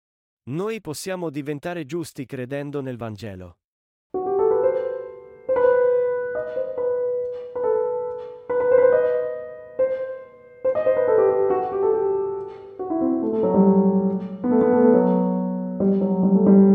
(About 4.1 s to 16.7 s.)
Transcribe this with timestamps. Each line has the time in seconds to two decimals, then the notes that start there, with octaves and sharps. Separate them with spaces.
4.14 F#4
4.26 G4
4.39 A4
4.51 B4
4.63 C5
5.49 C5
5.56 B4
5.64 C5
6.35 D#5
6.56 C5
6.78 B4
7.55 B4
7.63 A4
8.50 B4
8.60 B4
8.71 C5
8.78 B4
8.82 C5
8.92 D#5
9.79 C5
10.65 C5
10.75 D#5
10.86 C5
10.97 B4
11.08 A4
11.18 G4
11.29 G4
11.50 F#4
11.72 G4
11.83 A4
11.93 G4
12.79 F#4
12.90 E4
13.01 C4
13.22 A3
13.32 A3
13.43 F#3
13.54 G3
14.44 B3
14.51 A3
14.61 B3
14.73 A3
14.83 A3
14.94 F#3
15.80 G3
16.01 F#3
16.23 G3
16.35 A3
16.46 G3